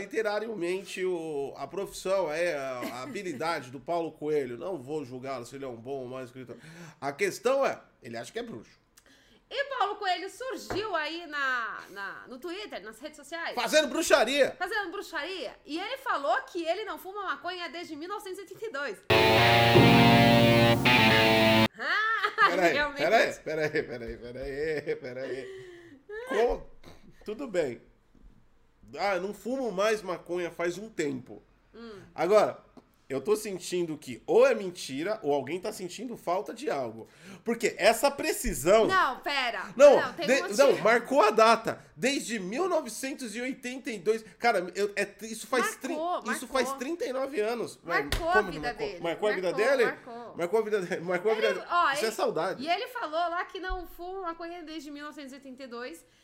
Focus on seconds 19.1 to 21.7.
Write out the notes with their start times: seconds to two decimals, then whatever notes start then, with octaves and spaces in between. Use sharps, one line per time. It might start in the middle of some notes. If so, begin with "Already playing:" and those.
Already playing: F2 A2 C#3 F#3
19.38 A#2
19.75 C2 C3 F3 A#3 C#4
20.86 B2
20.99 A2
21.10 A2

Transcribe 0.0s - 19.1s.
literariamente o, a profissão, é, a, a habilidade do Paulo Coelho. Não vou julgá-lo se ele é um bom ou mau escritor. A questão é, ele acha que é bruxo. E Paulo Coelho surgiu aí na, na, no Twitter, nas redes sociais. Fazendo bruxaria. Fazendo bruxaria. E ele falou que ele não fuma maconha desde 1982.